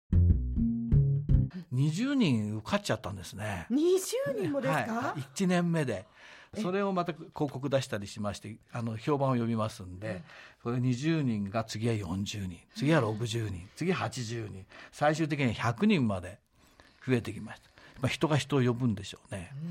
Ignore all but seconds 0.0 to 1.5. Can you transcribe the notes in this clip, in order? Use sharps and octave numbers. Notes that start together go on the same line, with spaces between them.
F2
B1
B2 A#3
G#2 C#3
G2 C3